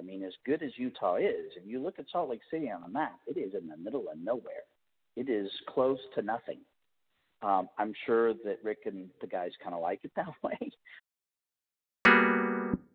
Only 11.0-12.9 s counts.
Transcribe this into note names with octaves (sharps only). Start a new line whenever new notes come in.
G3 A#3 B3 F#4 G#4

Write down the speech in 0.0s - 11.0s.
I mean, as good as Utah is, if you look at Salt Lake City on a map, it is in the middle of nowhere. It is close to nothing. Um, I'm sure that Rick and the guys kind of like it that way,